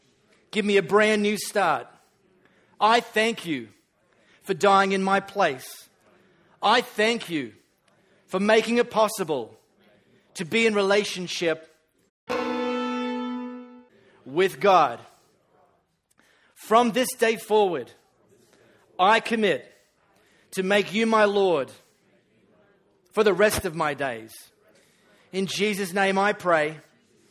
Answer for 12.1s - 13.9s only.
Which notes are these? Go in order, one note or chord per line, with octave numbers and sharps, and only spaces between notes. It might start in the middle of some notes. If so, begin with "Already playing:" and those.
D3 D#3 B3 A4 B4 C5